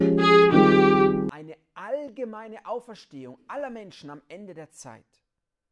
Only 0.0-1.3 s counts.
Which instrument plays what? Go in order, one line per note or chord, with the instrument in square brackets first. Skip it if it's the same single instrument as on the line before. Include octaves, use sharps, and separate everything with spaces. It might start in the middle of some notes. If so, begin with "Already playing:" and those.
Already playing: [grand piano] F3 G#3 C#4 G4
[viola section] G#4
[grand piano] D#3 G3 C4 F4 G#4 [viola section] G4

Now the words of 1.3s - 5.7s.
eine allgemeine Auferstehung aller Menschen am Ende der Zeit.